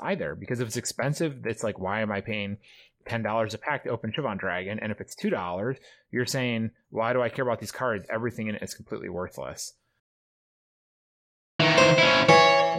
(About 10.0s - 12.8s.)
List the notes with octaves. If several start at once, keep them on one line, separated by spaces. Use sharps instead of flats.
D#3 E3
C5
C#4 E4
E3 C#5